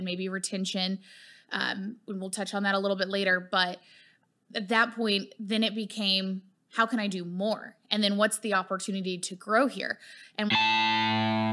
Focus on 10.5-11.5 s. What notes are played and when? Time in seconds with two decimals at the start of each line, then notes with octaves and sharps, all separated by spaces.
10.52 A2 A5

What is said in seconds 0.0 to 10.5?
maybe retention. Um, and we'll touch on that a little bit later. But at that point, then it became how can I do more? And then what's the opportunity to grow here? And